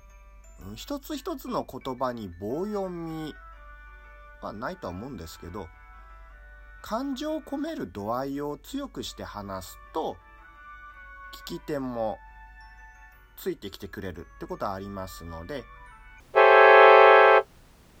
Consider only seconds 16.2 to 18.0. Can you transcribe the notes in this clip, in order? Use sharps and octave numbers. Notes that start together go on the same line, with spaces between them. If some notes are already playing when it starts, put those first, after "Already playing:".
G4 A4 C5 C#5 E5 G#5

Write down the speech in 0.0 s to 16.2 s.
一つ一つの言葉に棒読みはないとは思うんですけど、感情を込める度合いを強くして話すと、聞き手もついてきてくれるってことはありますので、